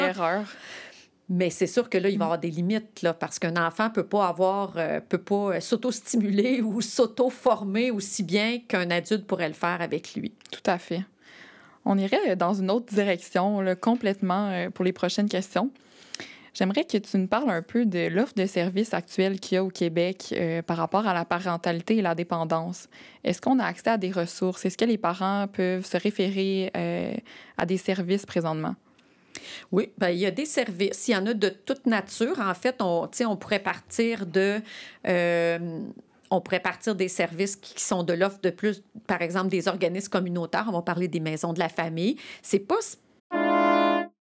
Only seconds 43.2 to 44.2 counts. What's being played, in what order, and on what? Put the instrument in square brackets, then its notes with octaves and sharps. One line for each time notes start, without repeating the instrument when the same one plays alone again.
[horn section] G#3 D4 E4 F4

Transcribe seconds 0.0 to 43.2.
C'est erreur. Mais c'est sûr que là, il va y avoir des limites, là, parce qu'un enfant ne peut pas avoir, euh, peut pas s'auto-stimuler ou s'auto-former aussi bien qu'un adulte pourrait le faire avec lui. Tout à fait. On irait dans une autre direction complètement euh, pour les prochaines questions. J'aimerais que tu nous parles un peu de l'offre de services actuelle qu'il y a au Québec euh, par rapport à la parentalité et la dépendance. Est-ce qu'on a accès à des ressources? Est-ce que les parents peuvent se référer euh, à des services présentement? Oui, ben, il y a des services. Il y en a de toute nature. En fait, on, on pourrait partir de on pourrait partir des services qui sont de l'offre de plus, par exemple, des organismes communautaires. On va parler des maisons de la famille. C'est pas